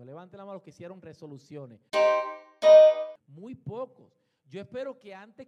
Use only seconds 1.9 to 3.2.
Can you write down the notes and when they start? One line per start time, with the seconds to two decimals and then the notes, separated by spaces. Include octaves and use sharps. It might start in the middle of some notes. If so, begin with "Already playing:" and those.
1.93 D#4 G4 C5
2.62 D#4 G4 B4 D#5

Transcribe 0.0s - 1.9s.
Levanten la mano los que hicieron resoluciones.